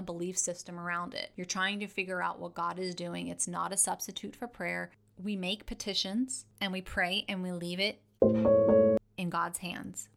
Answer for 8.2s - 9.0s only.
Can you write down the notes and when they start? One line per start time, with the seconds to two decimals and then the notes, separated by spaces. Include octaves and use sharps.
8.22 A2 C5
8.45 A3 C#5
8.67 A3 C#5